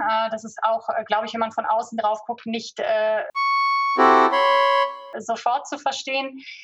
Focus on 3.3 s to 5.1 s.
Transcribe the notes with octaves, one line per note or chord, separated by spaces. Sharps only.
C#6
C4 E4 F#4 G4 A4
C#5 B5 C6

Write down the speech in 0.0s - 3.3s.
Äh, das ist auch, äh, glaube ich, wenn man von außen drauf guckt, nicht äh,